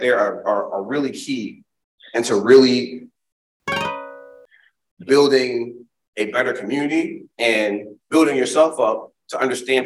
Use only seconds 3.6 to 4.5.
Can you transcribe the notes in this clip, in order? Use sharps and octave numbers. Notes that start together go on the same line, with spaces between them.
B4 C#5 D#5 G5 A#5